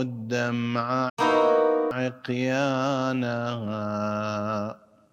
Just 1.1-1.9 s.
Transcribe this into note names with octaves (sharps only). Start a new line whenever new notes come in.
A#3 B3 D#4 E4 F#4 B4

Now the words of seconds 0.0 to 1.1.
الدمع